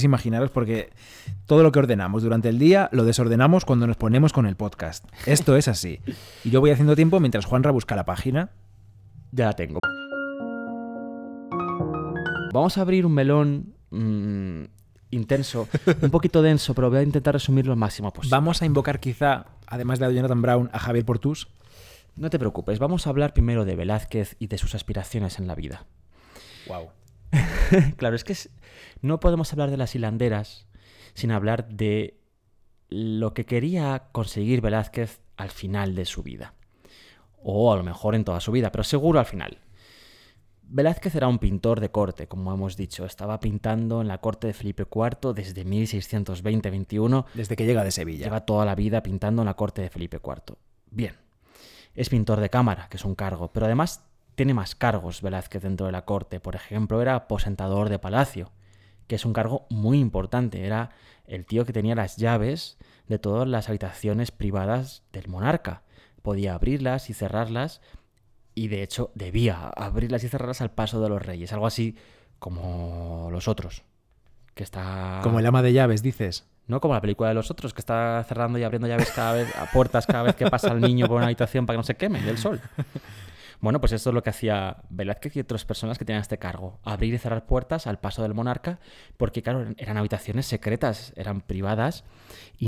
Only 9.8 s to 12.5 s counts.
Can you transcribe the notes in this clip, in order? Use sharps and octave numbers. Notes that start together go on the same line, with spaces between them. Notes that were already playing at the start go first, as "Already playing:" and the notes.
C#4 F6
C#4
A#3
A#3
C#4
C#4
F3 C#6
D#6
C#6
D#2
D#6
F3
G#6
F#6
F3 F6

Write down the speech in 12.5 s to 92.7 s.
Vamos a abrir un melón mm, intenso, un poquito denso, pero voy a intentar resumir lo máximo posible. Vamos a invocar quizá, además de a Jonathan Brown, a Javier Portus. No te preocupes, vamos a hablar primero de Velázquez y de sus aspiraciones en la vida. Wow. claro, es que es- no podemos hablar de las hilanderas sin hablar de lo que quería conseguir Velázquez al final de su vida. O a lo mejor en toda su vida, pero seguro al final. Velázquez era un pintor de corte, como hemos dicho. Estaba pintando en la corte de Felipe IV desde 1620-21 Desde que llega de Sevilla. Lleva toda la vida pintando en la corte de Felipe IV. Bien. Es pintor de cámara, que es un cargo, pero además tiene más cargos Velázquez dentro de la corte. Por ejemplo, era aposentador de palacio, que es un cargo muy importante. Era el tío que tenía las llaves de todas las habitaciones privadas del monarca. Podía abrirlas y cerrarlas y de hecho debía abrirlas y cerrarlas al paso de los reyes. Algo así como los otros. Que está... Como el ama de llaves, dices. No como la película de los otros, que está cerrando y abriendo llaves cada vez, a puertas cada vez que pasa el niño por una habitación para que no se queme del sol. Bueno, pues esto es lo que hacía Velázquez y otras personas que tenían este cargo. Abrir y cerrar puertas al paso del monarca, porque claro, eran habitaciones secretas, eran privadas y